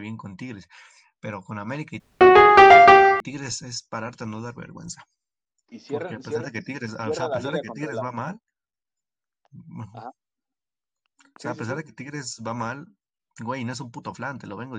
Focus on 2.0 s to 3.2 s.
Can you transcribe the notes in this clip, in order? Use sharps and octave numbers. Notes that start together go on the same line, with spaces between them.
F#4
G#4
G4
F5
G4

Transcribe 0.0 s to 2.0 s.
bien con Tigres. Pero con América y